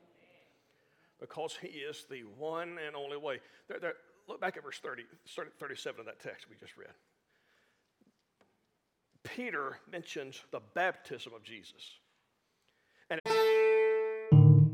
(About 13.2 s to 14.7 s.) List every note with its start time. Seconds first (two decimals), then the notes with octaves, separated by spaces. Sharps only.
13.26 A3 A4
14.32 A2 D3 D#3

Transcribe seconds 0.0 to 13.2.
Because he is the one and only way. There, there, look back at verse 30, 37 of that text we just read. Peter mentions the baptism of Jesus. And